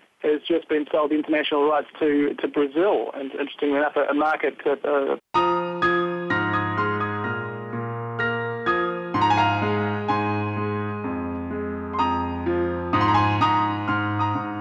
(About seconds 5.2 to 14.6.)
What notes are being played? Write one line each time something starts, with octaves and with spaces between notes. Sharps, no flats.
F3 A#5 D#6
F3 D#6 G#6
G#2 F6 A#6
D#6 G#6
G#3 C6 F6
D#6 G#6
A#2 F6 A#6
A#2
A#3 F6 A#6
F3 D#6 G#6
G#2 C6
A#5
G#5
F5 A#5
G#3
G#2 G#5 C6
G#3
F2
G#3
C6
F2 A#5 D#6
F3
G#2 D#6
C6
A#5
G#5 C6
G#2 A#5 D#6
G#2 C6 F6
A#5 D#6
G#2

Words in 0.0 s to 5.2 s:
has just been sold international rights to, to Brazil, and interestingly enough, a, market, a,